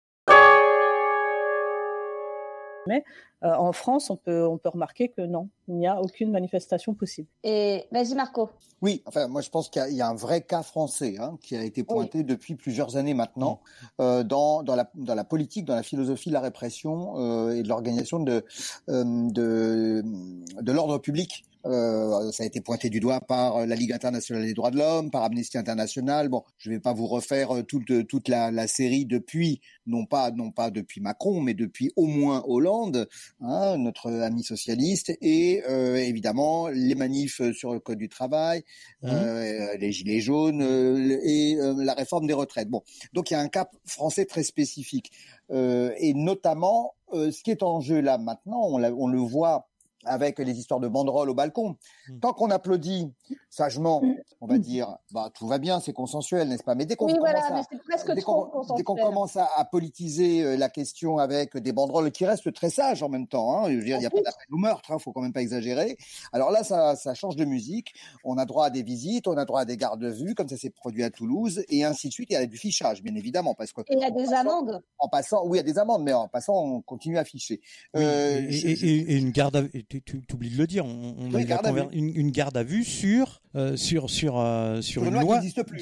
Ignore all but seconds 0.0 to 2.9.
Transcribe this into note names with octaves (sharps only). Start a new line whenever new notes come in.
G#4 C#5 D5 G5